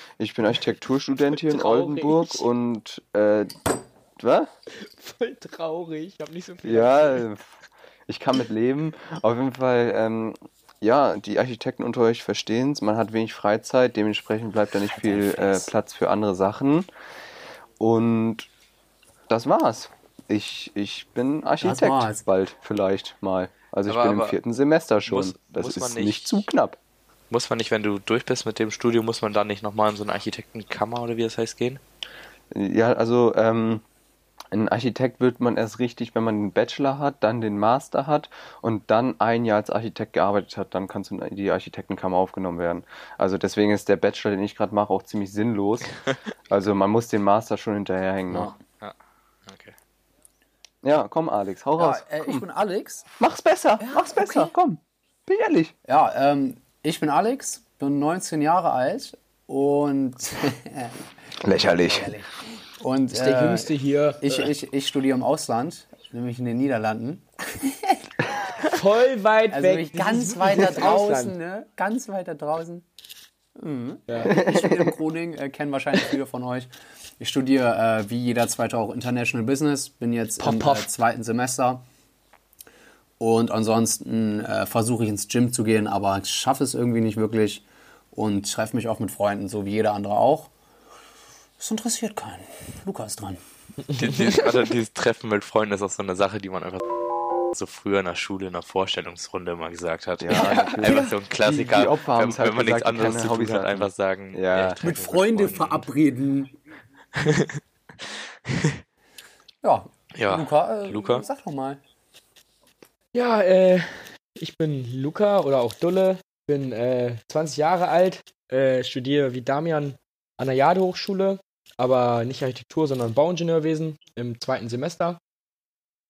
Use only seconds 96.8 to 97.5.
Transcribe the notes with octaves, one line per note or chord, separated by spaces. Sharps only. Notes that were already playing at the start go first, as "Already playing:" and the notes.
Already playing: F4 B4 D5 C6
B5
G#5
F4 C5 G5